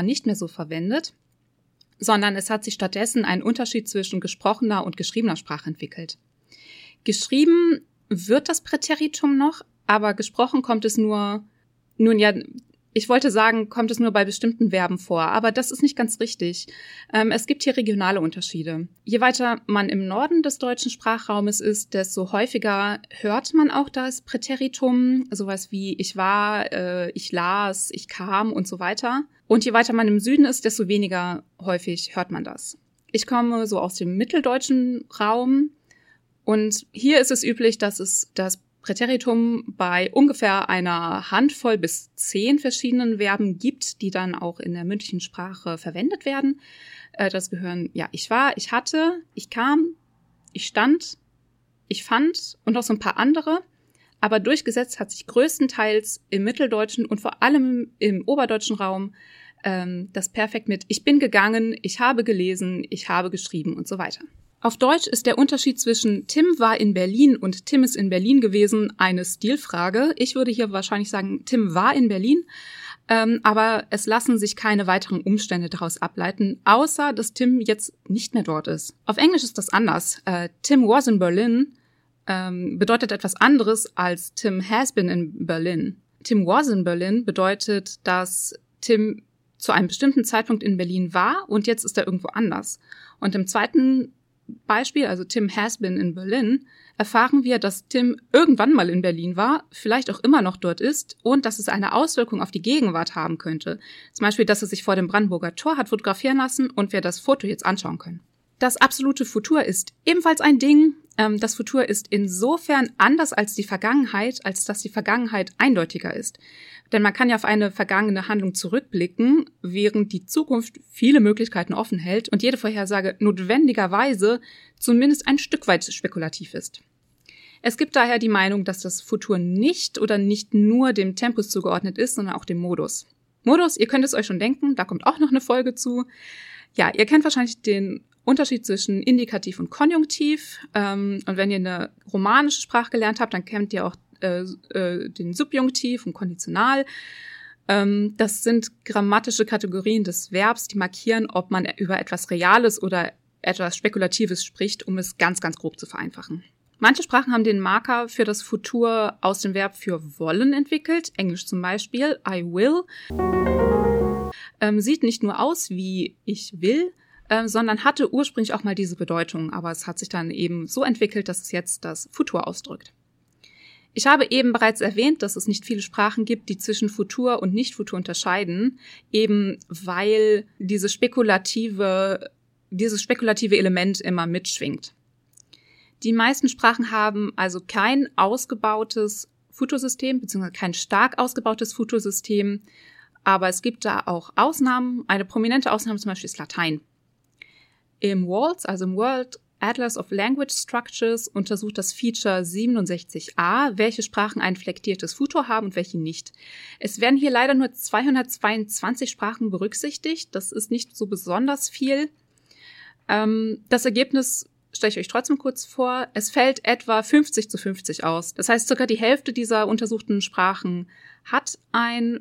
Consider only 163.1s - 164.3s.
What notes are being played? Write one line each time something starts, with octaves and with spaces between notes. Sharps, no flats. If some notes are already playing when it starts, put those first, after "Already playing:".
Already playing: D#2
F#3 F#4
F#4
D#2
C5
C#2 A#4
G#4
C#2 A#4
C#2 F#4